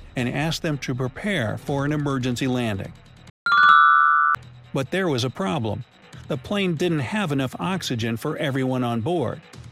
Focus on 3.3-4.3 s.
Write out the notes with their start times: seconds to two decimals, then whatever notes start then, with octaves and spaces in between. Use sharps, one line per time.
3.46 F6
3.52 D6
3.58 F#6
3.63 D6
3.69 E6